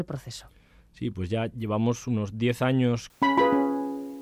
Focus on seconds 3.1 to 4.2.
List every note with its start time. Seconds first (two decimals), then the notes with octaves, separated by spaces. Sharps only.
3.22 C#4 B5
3.37 F4 G#4 B4 B5
3.52 C#4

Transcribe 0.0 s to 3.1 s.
proceso? Sí, pues ya llevamos unos 10 años